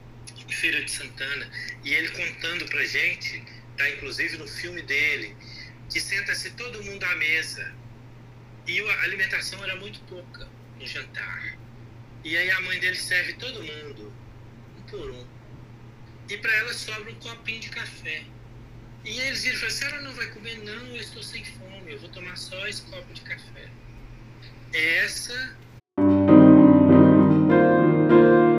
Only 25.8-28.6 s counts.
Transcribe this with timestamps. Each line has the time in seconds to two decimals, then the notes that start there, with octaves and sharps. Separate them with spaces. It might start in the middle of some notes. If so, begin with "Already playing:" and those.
25.98 G2
26.28 D#3 G3 C4 D#4
26.57 G2
26.88 D#3 G3 C4 D#4
27.19 D#3
27.49 A#3 F4 C5
27.79 D#3
28.09 A#3 F4 C5